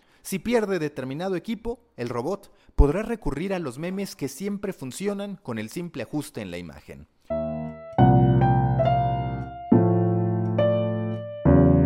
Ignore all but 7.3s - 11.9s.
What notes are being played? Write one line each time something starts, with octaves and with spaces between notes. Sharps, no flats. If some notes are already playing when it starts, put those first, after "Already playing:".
Already playing: D#2 E5
C2 A#2 F3 F#5
G5
E5
F5
A2 F3 A3
D5
E2 C#3 F#3